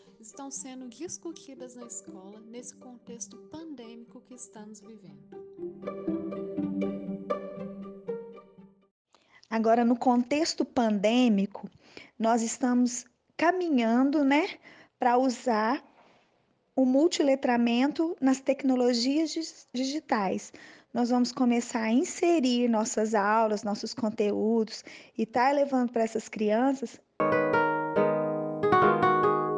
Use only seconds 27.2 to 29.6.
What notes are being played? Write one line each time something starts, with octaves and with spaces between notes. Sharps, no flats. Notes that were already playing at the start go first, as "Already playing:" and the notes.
Already playing: D#3 G#3 B3 C#5
B4
A#4
D#3 G#3 B3
G#4
F#4
D#3 G#3 B3 F4
F#4
G#4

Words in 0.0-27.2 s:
estão sendo discutidas na escola nesse contexto pandêmico que estamos vivendo. Agora, no contexto pandêmico, nós estamos caminhando, né, para usar o multiletramento nas tecnologias digitais. Nós vamos começar a inserir nossas aulas, nossos conteúdos e estar tá levando para essas crianças